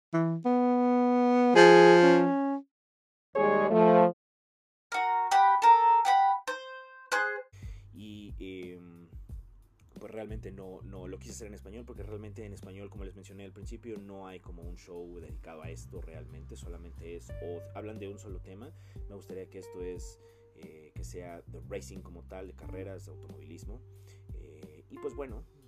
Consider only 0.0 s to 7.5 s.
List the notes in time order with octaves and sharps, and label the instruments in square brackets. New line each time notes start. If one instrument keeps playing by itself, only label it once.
[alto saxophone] E3
B3
[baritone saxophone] F3 [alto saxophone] G#4
[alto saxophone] C#4
[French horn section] D#2 G3 G#3 G#4 C#5
F3 A3
[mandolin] F#4 A#4
G4 F#5 B5
A4 A#4
G4 F#5 B5
C5
G#4 C5 F#6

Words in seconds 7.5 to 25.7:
Y em, pues realmente no, no lo quise hacer en español porque realmente en español, como les mencioné al principio, no hay como un show dedicado a esto realmente, solamente es, hablan de un solo tema. Me gustaría que esto es eh, que sea de racing como tal, de carreras, de automovilismo. Eh, y pues bueno,